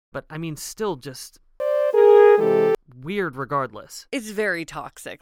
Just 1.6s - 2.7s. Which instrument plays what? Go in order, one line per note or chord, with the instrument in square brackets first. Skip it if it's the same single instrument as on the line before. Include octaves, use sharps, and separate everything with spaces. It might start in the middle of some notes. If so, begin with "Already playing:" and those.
Already playing: [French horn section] C5 D5
G#4 A#4
C3 E3 G#3 G4 A4